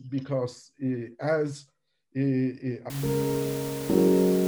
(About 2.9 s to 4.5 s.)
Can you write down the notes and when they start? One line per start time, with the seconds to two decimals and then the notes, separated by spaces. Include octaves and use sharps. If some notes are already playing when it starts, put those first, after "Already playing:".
Already playing: C#3
3.03 G#3 C#4 A#4
3.90 F#3 G#3 C#4 A#4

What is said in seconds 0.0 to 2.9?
because uh, as uh